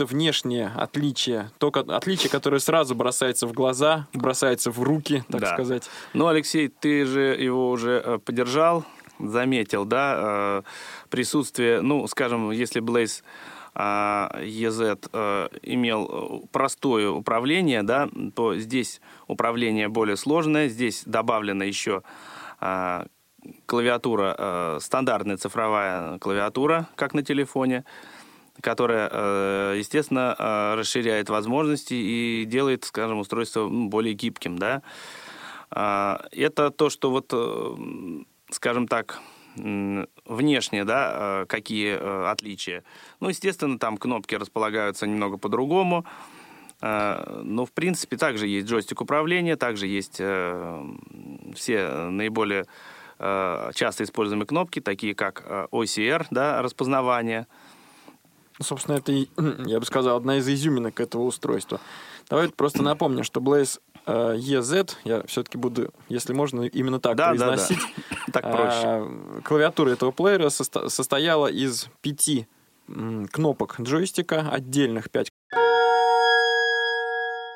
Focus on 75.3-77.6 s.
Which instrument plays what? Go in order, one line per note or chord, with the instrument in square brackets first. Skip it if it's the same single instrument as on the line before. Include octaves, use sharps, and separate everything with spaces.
[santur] A#4 F#5 [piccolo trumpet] G#6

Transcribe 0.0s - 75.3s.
внешнее отличие? То отличие, которое сразу бросается в глаза, бросается в руки, так Да. сказать. Ну, Алексей, ты же его уже э, поддержал, заметил, да, э, присутствие, ну, скажем, если Blaze а, EZ э, имел простое управление, да, то здесь управление более сложное, здесь добавлена еще а, клавиатура, э, стандартная цифровая клавиатура, как на телефоне, которая, э, естественно, э, расширяет возможности и делает, скажем, устройство ну, более гибким, да. А, Это то, что вот, э, скажем так, внешне, да, какие отличия. Ну, естественно, там кнопки располагаются немного по-другому. Но, в принципе, также есть джойстик управления, также есть все наиболее часто используемые кнопки, такие как э, OCR, да, распознавание. Ну, Собственно, это, я бы сказал, одна из изюминок этого устройства. Давай просто напомню, что Blaze э, EZ, я все-таки буду, если можно, именно так Да, да, да. произносить. Так проще. А, Клавиатура этого плеера состо- состояла из пяти кнопок джойстика, отдельных пять